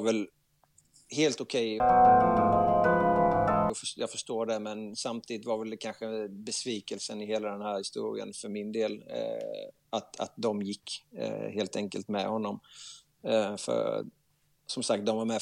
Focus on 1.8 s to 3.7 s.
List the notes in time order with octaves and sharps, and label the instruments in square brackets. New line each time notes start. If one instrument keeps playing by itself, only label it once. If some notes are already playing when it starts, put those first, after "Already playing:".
Already playing: [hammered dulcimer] B2 C5
F#3
A2
F3
G#2
G#3
G#3
F3 B4
C#3
E3
G#2
G#3 A4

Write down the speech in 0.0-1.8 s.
väl helt okej,